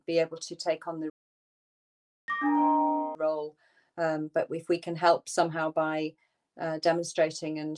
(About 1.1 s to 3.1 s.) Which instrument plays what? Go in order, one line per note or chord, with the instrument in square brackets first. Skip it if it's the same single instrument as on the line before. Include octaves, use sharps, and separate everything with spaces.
[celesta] D6 A#6
[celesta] D4 [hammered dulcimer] G#4 A#4
[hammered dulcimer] C4 D#5 G5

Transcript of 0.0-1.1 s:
be able to take on the